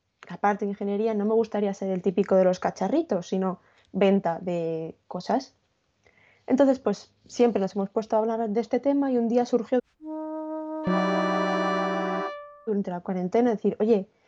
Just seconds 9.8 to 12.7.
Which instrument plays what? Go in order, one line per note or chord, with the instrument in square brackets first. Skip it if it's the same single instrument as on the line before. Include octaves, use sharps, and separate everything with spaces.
[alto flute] D#4
[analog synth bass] F#3 [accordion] E4 F#4 G4 [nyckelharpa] D5